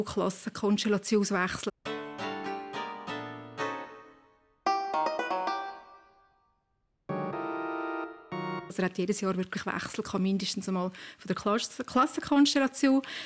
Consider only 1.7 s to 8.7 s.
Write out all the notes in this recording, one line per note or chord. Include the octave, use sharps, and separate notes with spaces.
D3 A3 B4 E5 F#5
G3 D4 E4 F#4 A4 F5
F4 G4
G#3 A#3 B3 A#4 D5
A#2 B3 D4 A4 E5
C#4 D#4 F#4 A4 B4 C5
G4
D#3
D#5
B4
F#3
G4
D3 D#3 F#3 G#3 G4 C#5
E4 F4 G4 A4 A#4 D#5
D#3 F#3 F4 A#5 C#6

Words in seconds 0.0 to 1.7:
Klassenkonstellationswechsel.